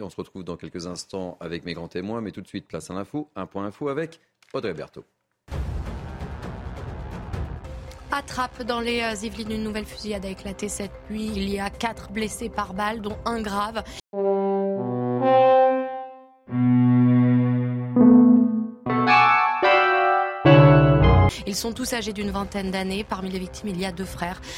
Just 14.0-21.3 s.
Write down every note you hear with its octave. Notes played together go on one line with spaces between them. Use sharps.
G3
B2
C4
B2
A3 B3
B2 A3
F#5 G#5 A5 C#6 D6 E6
F#4 D5 F5 G5 B5 E6
C2 D3 E4 C#5 E6 F#6
B1 F#2 G#4 C6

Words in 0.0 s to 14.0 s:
On se retrouve dans quelques instants avec mes grands témoins, mais tout de suite, place à l'info. Un point info avec Audrey Berthaud. Attrape dans les euh, Yvelines. Une nouvelle fusillade a éclaté cette nuit. Il y a quatre blessés par balle, dont un grave.